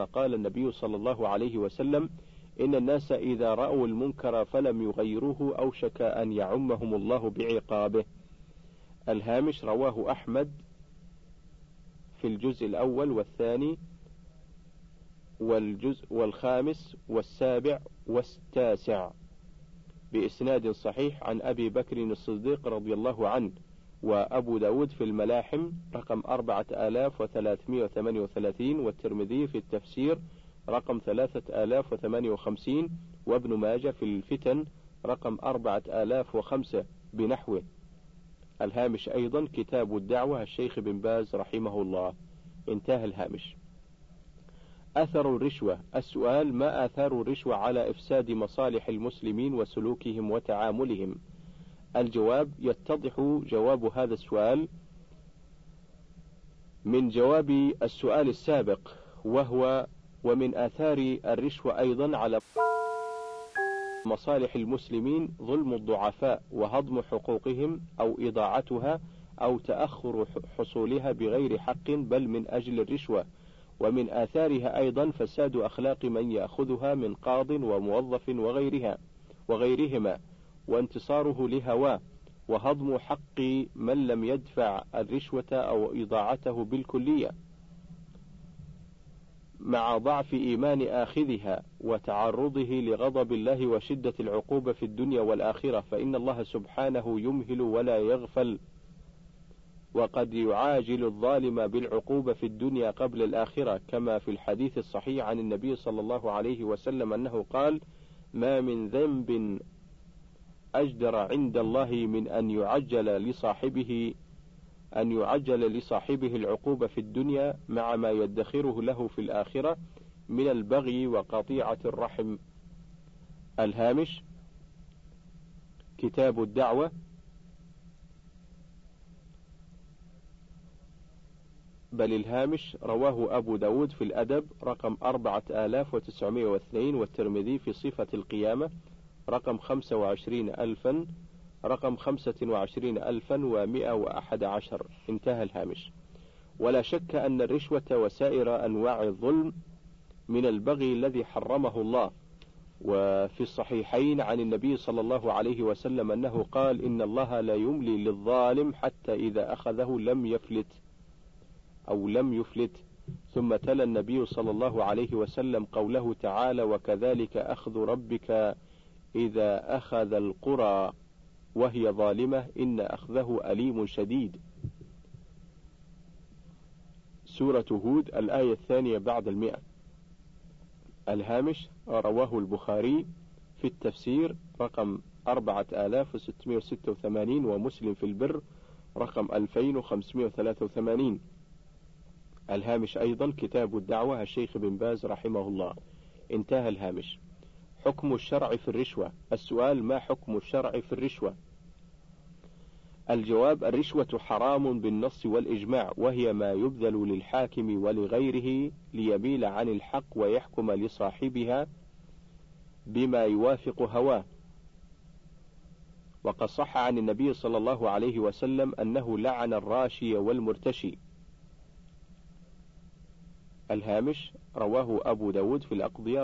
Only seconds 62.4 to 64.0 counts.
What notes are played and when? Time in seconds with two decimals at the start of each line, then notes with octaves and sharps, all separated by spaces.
62.56 A4 F5 B5 F6
63.55 G4 G5 G#6